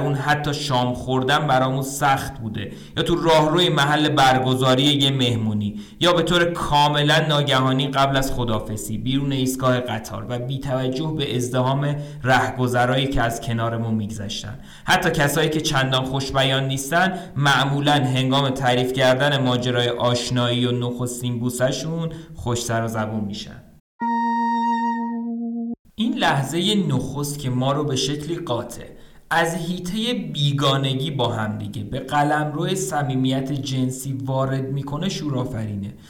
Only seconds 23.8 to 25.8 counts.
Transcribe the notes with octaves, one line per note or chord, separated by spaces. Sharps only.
A#3 A#5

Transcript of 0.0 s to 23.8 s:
اون حتی شام خوردن برامون سخت بوده یا تو راهروی محل برگزاری یه مهمونی یا به طور کاملا ناگهانی قبل از خدافسی بیرون ایستگاه قطار و بی توجه به ازدهام رهگذرایی که از کنارمون میگذشتن. حتی کسایی که چندان خوشبیان نیستن معمولا هنگام تعریف کردن ماجرای آشنایی و نخستین بوسشون خوش سر و زبون میشن.